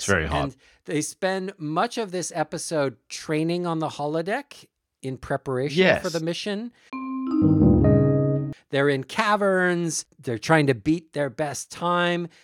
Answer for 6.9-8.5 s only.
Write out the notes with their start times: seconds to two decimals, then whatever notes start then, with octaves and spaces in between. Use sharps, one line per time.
6.93 C4
7.27 D#4 E4
7.42 G2 D#3
7.60 D2 G2 A#2
7.81 C#3 D#5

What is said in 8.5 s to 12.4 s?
They're in caverns. They're trying to beat their best time.